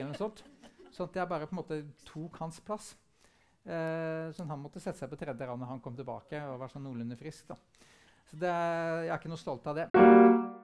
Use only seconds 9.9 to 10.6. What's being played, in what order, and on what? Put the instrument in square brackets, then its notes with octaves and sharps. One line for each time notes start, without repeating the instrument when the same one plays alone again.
[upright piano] G3 A#3 F#4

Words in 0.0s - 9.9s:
eller sånt, Sånn at jeg bare på en måte tok hans plass. Uh, sånn han måtte sette seg på tredje rad når han kom tilbake og var sånn noenlunde frisk. da. Så det, jeg er ikke noe stolt av det.